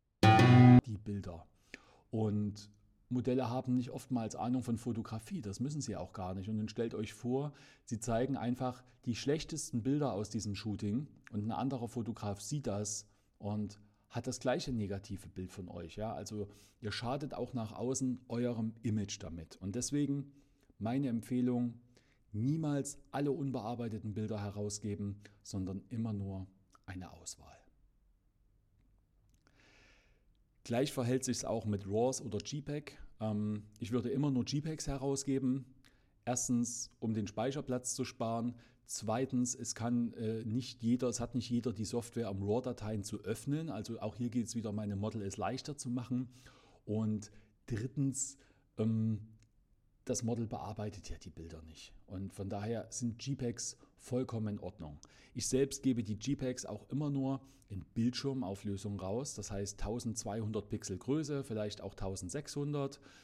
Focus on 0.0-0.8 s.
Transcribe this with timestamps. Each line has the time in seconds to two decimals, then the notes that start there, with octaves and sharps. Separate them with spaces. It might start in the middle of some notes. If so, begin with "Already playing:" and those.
0.23 A2
0.39 B2